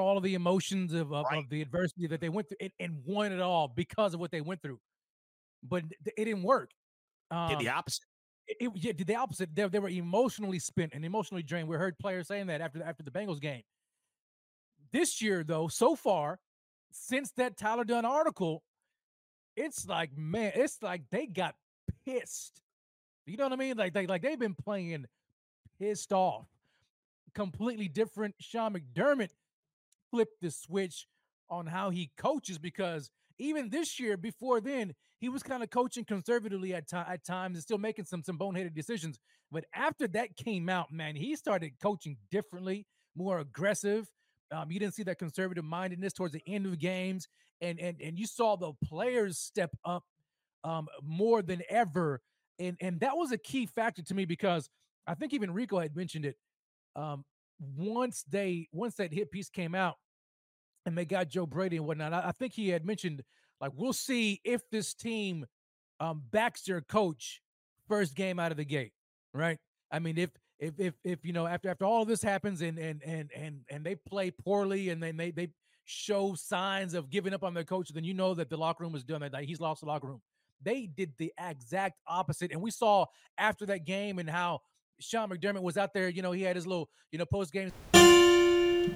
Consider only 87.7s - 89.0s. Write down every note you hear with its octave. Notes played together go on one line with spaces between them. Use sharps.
F4 D5 F#5